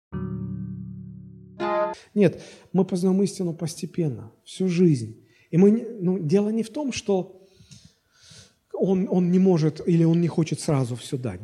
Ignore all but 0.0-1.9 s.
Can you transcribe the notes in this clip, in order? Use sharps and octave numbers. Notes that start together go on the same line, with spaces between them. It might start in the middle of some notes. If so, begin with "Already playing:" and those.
E2 A#2 D3 F#3 G3
G#3 F4 G#4 A5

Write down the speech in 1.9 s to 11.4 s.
Нет, мы познаем истину постепенно, всю жизнь. И мы, ну, дело не в том, что он, он не может или он не хочет сразу все дать.